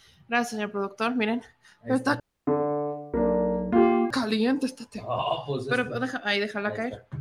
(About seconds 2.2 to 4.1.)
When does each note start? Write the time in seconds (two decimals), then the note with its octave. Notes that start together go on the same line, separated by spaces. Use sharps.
2.47 D3
3.14 B1 A#3 D4
3.72 A#3 F4 G4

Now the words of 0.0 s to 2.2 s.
Gracias, señor productor. Miren, está, está.